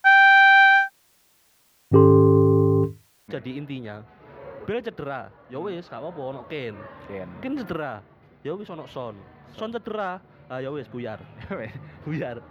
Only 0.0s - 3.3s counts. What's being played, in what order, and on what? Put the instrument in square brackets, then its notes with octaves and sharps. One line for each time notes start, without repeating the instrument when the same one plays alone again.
[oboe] G5
[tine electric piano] G#2 D#3 C#4 G4 A4 C6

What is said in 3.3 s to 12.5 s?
kuncine. jadi intinya. Bel cedera, ya wis gak apa-apa ono Ken. Ken. Ken cedera, ya wis ono Son. Son cedera, ah ya wis buyar. Buyar.